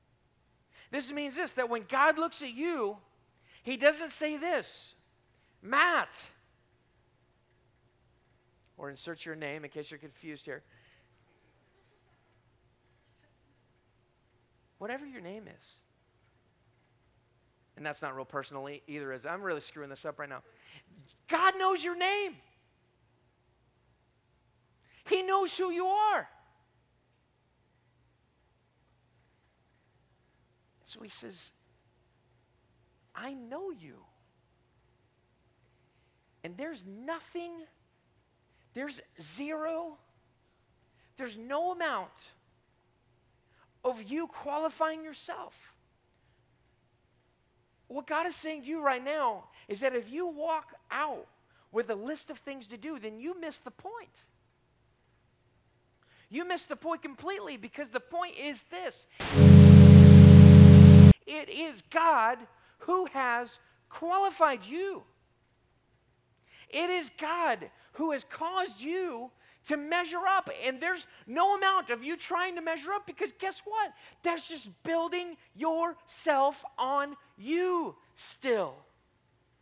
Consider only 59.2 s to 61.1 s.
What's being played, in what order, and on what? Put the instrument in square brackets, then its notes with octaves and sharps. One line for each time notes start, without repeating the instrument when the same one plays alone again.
[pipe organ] F#2 C#3 E3 G3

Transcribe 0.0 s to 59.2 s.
This means this that when God looks at you, he doesn't say this, Matt, or insert your name in case you're confused here. Whatever your name is. And that's not real personal either, as I'm really screwing this up right now. God knows your name. He knows who you are. So he says, I know you. And there's nothing, there's zero, there's no amount of you qualifying yourself. What God is saying to you right now is that if you walk out with a list of things to do, then you miss the point. You miss the point completely because the point is this